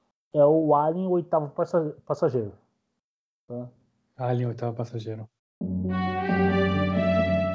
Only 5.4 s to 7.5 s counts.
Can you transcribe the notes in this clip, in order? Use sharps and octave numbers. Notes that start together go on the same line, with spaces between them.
F#2
F#3
F#4
F#3
G4
F#2
F#2 D5
D3
F#2 E5
F#2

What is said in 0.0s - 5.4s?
é o Alien, oitavo passageiro. Tá? Alien, oitavo passageiro.